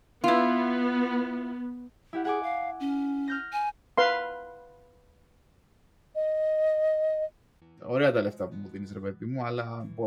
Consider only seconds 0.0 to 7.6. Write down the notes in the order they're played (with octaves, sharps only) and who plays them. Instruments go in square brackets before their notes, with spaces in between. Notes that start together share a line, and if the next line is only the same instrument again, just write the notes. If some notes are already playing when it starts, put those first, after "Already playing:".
[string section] B3 [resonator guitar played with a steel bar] E4 F4
[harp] E4 G4 F#5
[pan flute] G#4 [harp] F#5 G#5 D6
[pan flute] F5
C#4
[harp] F6 G6 A#6
[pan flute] G#5
[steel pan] B4 F5 C6
[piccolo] D#5